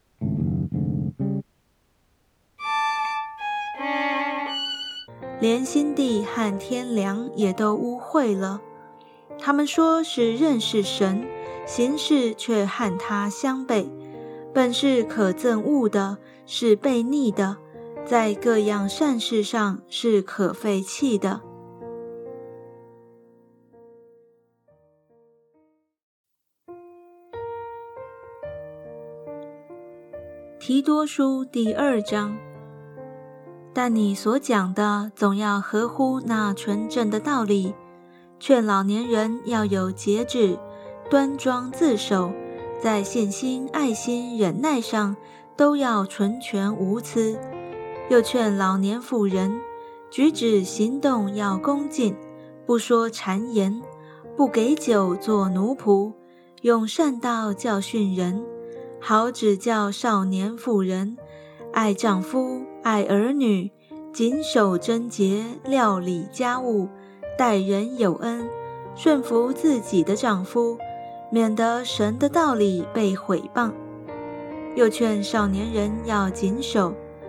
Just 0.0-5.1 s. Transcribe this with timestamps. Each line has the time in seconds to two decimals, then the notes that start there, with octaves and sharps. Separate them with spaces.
0.21 G#1 C#2 A2
0.37 F#1 D#2
0.72 F1 G#2 D3
1.20 C#3 G3
2.61 A5 D6
3.39 G#5
3.77 C#4 D4
4.49 F#6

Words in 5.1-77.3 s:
连心地和天良也都污秽了。他们说是认识神，行事却和他相悖，本是可憎恶的，是悖逆的，在各样善事上是可废弃的。提多书第二章，但你所讲的总要合乎那纯正的道理，劝老年人要有节制，端庄自守，在信心、爱心、忍耐上都要纯全无疵。又劝老年妇人，举止行动要恭敬，不说谗言，不给酒做奴仆，用善道教训人。好指教少年妇人，爱丈夫，爱儿女，谨守贞洁，料理家务，待人有恩，顺服自己的丈夫，免得神的道理被毁谤。又劝少年人要谨守，